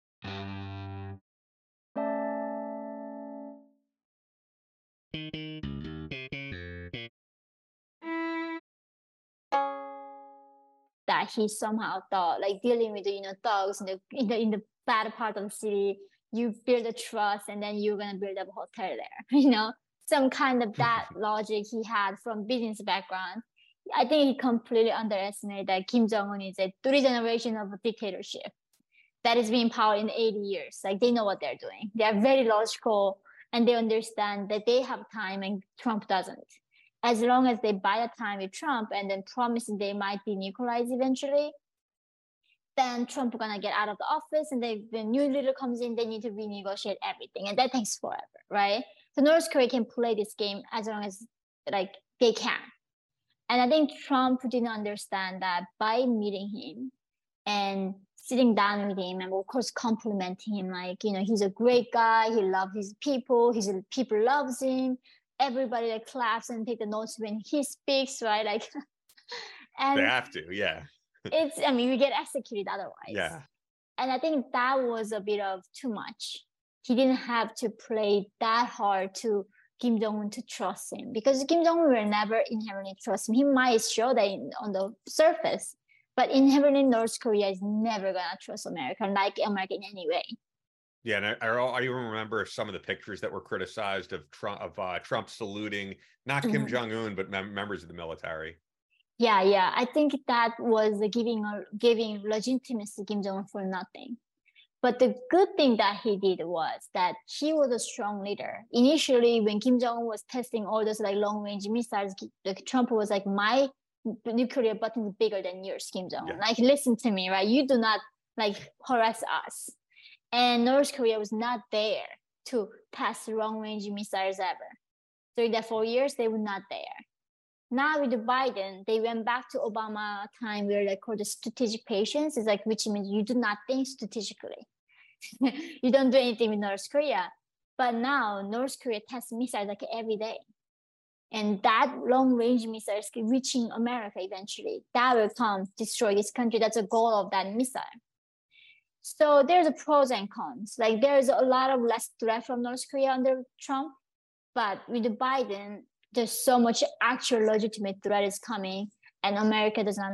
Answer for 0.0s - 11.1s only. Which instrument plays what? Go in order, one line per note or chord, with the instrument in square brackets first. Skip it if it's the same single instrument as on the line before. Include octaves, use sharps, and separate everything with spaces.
[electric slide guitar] G2 D4
[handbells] A3 C#4 D5 E5 A5
[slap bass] D#3
D#3
C#2
D#2
C3
C#3
F2
A#2
[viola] E4
[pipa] C#4 G#4